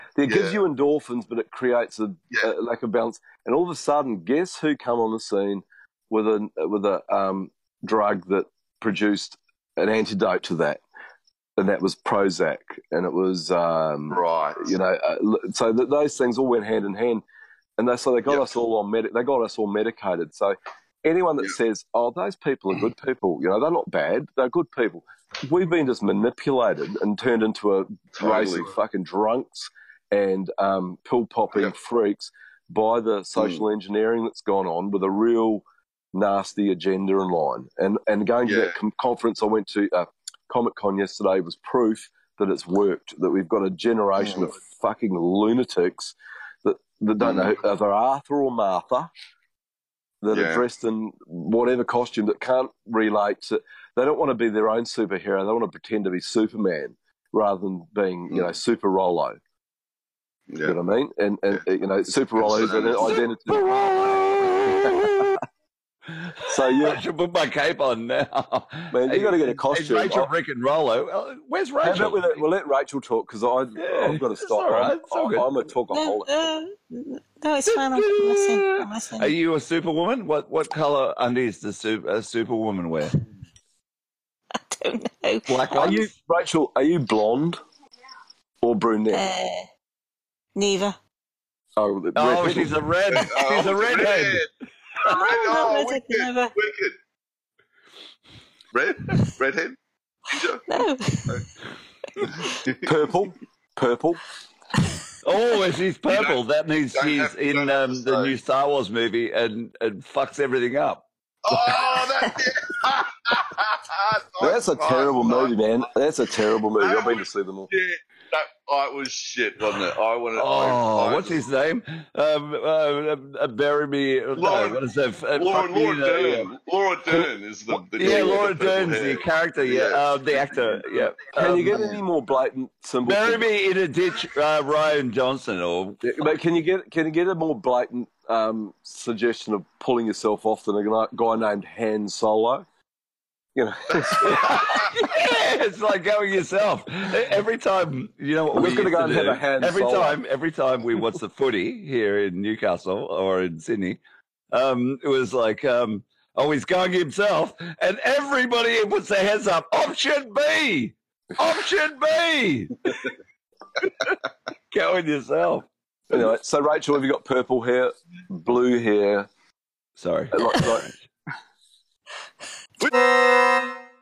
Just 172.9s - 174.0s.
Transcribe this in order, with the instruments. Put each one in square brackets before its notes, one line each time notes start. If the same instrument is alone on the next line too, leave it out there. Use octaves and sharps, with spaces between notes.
[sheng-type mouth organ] B3 B4 C5 A#5 E6